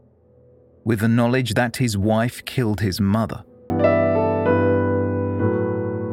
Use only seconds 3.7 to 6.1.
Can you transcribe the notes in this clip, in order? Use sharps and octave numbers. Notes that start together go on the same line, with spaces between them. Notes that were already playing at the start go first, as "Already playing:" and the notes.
Already playing: G2 E3 B3 F#5
D5
E5
A4
G2 E3 B3 B4
A2 F#3 A3 B4